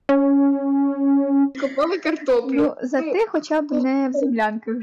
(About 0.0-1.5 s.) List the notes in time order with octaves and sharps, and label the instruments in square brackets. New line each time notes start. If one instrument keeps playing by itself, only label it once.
[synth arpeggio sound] C#4